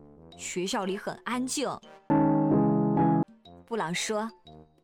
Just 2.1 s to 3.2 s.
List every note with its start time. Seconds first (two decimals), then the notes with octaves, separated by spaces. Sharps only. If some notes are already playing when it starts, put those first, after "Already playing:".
Already playing: D#3 G#3 C#4 A5
2.50 C#3 E3 G#3
2.96 C#3 E3 G#3 G#5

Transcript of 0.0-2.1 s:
学校里很安静。